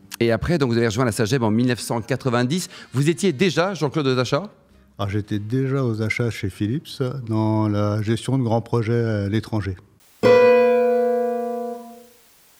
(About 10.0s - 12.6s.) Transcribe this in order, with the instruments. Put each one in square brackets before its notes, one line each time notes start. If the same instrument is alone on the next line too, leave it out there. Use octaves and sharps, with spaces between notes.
[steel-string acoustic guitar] A#3 B4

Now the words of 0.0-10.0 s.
Et après, donc, vous avez rejoint la Sagem en 1990. Vous étiez déjà Jean-Claude aux achats? Alors j'étais déjà aux achats chez Philips dans la gestion de grands projets à l'étranger.